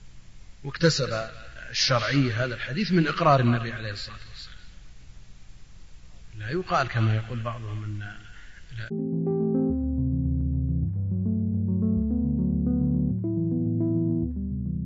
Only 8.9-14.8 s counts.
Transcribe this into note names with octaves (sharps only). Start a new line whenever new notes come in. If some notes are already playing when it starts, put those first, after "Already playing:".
Already playing: E3 A3 G4
C4
E3
G4
A3
C4
D2
D2
C3
E3
D2
D2
C3
E3
G2
G2
F#3
A3
G2
G2
F#3
A3
D2
B3
D3
F#3
D2
B3
D3
F#3
A2
E4
E3
B3
A2
E4
E3
B3
D2
G3
C3
E3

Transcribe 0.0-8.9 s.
واكتسب الشرعية هذا الحديث من إقرار النبي عليه الصلاة والسلام. لا يقال كما يقول بعضهم أن